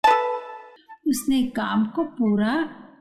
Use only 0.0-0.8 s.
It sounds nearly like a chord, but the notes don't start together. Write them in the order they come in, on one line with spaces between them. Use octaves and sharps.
A5 B4 A4